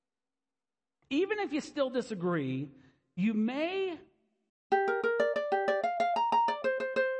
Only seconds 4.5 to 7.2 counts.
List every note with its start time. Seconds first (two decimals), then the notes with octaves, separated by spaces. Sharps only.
4.72 G4
4.88 A#4
5.04 A#4
5.20 D5
5.36 D5
5.52 G4
5.68 D5
5.83 F5
6.00 F5
6.16 A#5
6.32 A#5
6.48 D5
6.64 C5
6.80 C5
6.96 C5